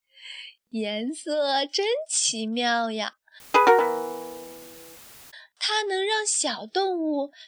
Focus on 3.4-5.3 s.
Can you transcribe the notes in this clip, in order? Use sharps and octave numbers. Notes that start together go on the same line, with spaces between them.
G#4 B4
F#4 A#4
E3 B3